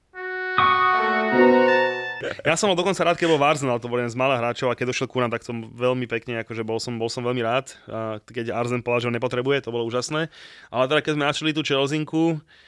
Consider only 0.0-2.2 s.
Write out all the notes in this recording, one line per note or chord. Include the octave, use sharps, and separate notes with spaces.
F#4
F#5 C#6 D#6
A#2 A3
B2 B3 C5 A#5
A5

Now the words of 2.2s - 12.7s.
ja som bol dokonca rád, keď bol v Arsenal, to bol jeden z malých hráčov a keď došiel ku nám, tak som veľmi pekne, akože bol som, bol som veľmi rád. A keď Arzen povedal, že ho nepotrebuje, to bolo úžasné. Ale teda keď sme načali tú Chelsinku,